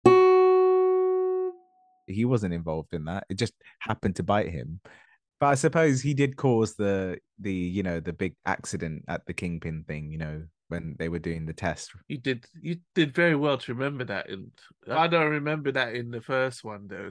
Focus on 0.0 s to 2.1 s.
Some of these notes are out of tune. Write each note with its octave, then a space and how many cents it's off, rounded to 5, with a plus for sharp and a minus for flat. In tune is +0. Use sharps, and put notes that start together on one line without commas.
F#4 +10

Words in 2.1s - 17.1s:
He wasn't involved in that. It just happened to bite him. But I suppose he did cause the the you know the big accident at the Kingpin thing. You know when they were doing the test. You did you did very well to remember that, and I don't remember that in the first one though.